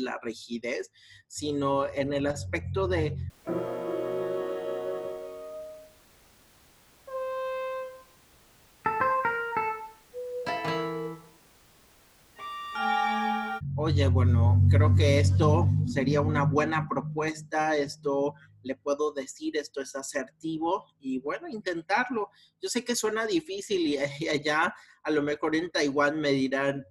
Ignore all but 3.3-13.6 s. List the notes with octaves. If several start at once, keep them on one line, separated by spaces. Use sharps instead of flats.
B2 F3 F#3 C#4 E4 A#4 D#5
C5
A4
C5
A#4
A4
B4
E4 A4 F5
E3 E4 A#4
A#5 D6
A3 G5 G#5 F6